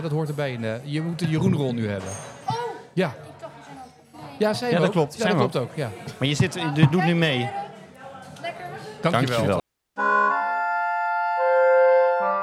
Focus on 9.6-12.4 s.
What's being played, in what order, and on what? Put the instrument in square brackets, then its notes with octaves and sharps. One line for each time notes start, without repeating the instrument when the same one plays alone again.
[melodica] G#3 C#4 B4
F5 A5
[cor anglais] C5
G3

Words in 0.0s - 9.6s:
Dat hoort erbij. In de, je moet de Jeroenrol nu hebben. Oh, Ja, ik dacht we zijn al. Nee. ja, zij Ja, dat ook. klopt. Ja, Zijn dat we klopt ook, ja. Maar je, zit, je doet nu mee. Lekker. Dankjewel. Dankjewel.